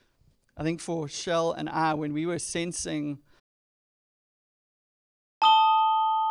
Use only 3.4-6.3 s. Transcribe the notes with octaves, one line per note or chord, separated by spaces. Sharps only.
A5 D#6 G7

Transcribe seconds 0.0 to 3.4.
I think for Shell and I, when we were sensing